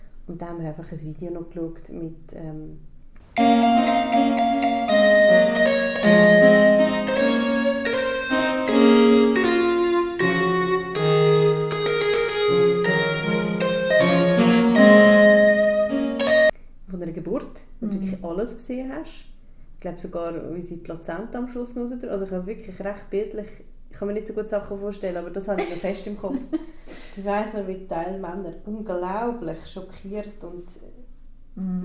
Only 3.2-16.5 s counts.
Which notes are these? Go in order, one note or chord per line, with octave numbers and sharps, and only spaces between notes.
A#3 C#4 F5
F5
C4 D#4
F5
A#3 C#4 F5
F5
A#3 C#4
F5
G#3 C4 D#5
F#3 A#3
D#5
C#5
C#5
F3 G#3 D#5
G#3 C4
C4 D#4
C5
A#3 C#4 C#5
A#4
C5
C4 D#4
A#3 C#4 G#4
F#4
F4
C#3 F3 F#4
D#3 G#4
G#4
A#4
G#4
A#4
G#4
C#3 F3
D#3 F#3 A#4
F3 G#3
C5
D#5
C#3 F3 C#5
F#3 A#3
G#3 C4 D#5
A#3 C#4
C#5
D#5